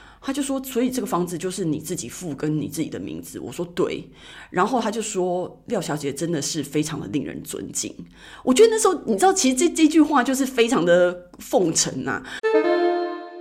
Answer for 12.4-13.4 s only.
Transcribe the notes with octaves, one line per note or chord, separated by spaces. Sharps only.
A4
D#4
F4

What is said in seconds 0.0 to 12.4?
他就说，所以这个房子就是你自己付跟你自己的名字。我说对，然后他就说，廖小姐真的是非常的令人尊敬。我觉得那时候你知道，其实这这句话就是非常的奉承啊。